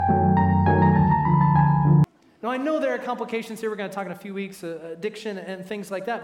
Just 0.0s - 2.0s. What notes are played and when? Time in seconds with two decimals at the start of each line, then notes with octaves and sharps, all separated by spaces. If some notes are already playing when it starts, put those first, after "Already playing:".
Already playing: F#2 G5 G#5
0.09 D#3 F#3 A3
0.37 F#2 A#5
0.66 D#3 F#3 A3 G#5
0.82 A#5
0.96 D2 A5
1.11 A#5
1.25 D3 F3 B5
1.41 A5
1.55 D2 G#5
1.85 D3 F3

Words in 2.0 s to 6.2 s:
Now, I know there are complications here. We're going to talk in a few weeks, uh, addiction and things like that.